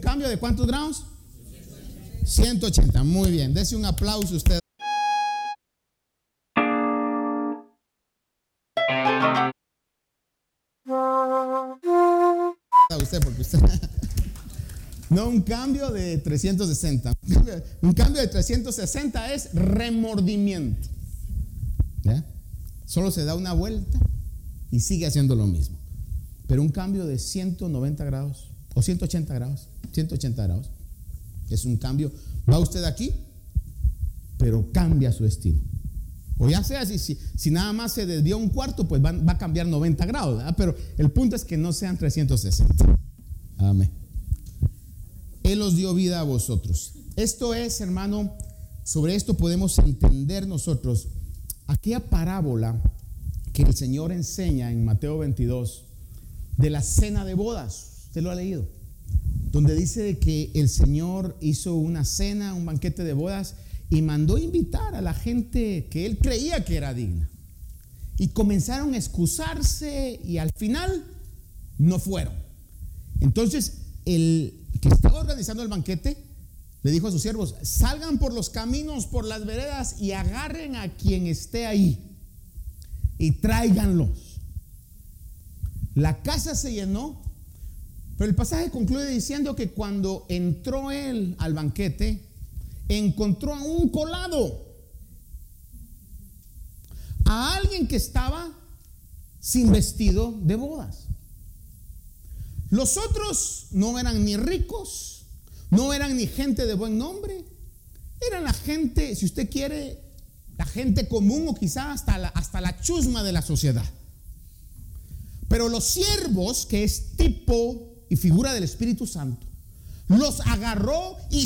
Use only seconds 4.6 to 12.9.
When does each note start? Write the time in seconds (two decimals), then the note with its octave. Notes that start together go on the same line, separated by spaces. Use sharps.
4.82 G#5
6.57 A#3 D4 G#4
8.77 E5
8.90 C3
9.05 A4 C5 G#5
9.20 D#3 A3 D#5
9.35 A3 G4 F#5
10.87 C4
11.84 F4
12.73 B5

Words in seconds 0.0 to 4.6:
cambio de cuántos grados? 180. Muy bien. Dese un aplauso usted